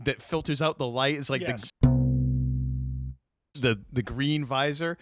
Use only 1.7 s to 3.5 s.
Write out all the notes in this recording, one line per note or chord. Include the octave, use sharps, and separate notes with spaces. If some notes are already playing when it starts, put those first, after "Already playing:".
C2 C3 B3